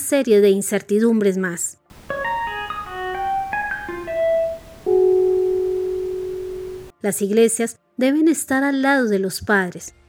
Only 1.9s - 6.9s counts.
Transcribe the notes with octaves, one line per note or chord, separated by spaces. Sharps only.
C#5
A#5
G#4
D#6
F#4
G5
G#5
G6
F4
E5
F#4 G#4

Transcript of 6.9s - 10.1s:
Las iglesias deben estar al lado de los padres,